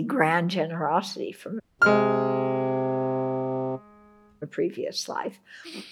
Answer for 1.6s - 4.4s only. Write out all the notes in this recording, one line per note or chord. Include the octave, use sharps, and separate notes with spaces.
C3 G#3 F6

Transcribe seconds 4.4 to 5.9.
a previous life.